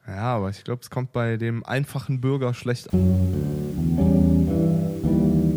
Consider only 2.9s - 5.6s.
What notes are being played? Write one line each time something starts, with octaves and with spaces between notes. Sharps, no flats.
F#2 F#3
D2
E2
E2 G3 C#4
G2 E3
D#2 E3 G3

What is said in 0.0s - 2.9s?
Ja, aber ich glaube, es kommt bei dem einfachen Bürger schlecht